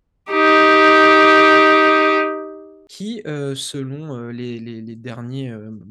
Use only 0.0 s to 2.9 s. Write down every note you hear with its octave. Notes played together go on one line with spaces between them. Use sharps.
D#4 G4